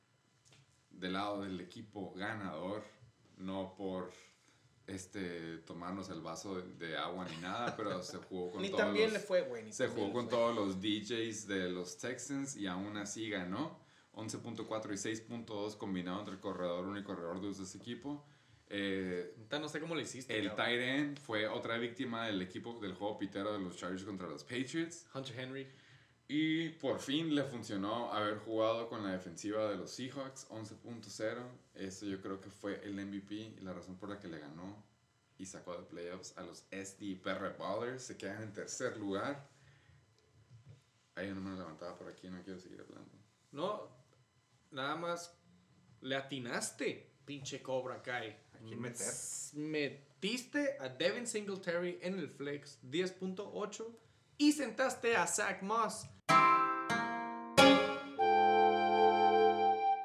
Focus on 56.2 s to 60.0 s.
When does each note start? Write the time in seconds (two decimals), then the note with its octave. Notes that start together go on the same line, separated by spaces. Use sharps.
56.29 C4 E4 G4
56.90 A#3
57.58 C#4 G#4 D5
58.19 G#2 F4 A4 G5